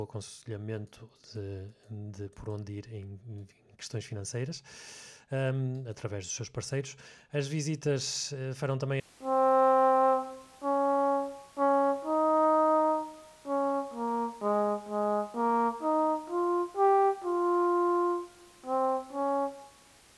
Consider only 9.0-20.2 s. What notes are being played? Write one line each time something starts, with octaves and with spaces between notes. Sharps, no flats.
C4
C#4
C#4
D#4
C#4
A#3
G#3
G#3
A#3
D#4
F4
G4
F4
C4
C#4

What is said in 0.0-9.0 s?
o aconselhamento de, de por onde ir em, em questões financeiras. Um, através dos seus parceiros. As visitas uh, farão também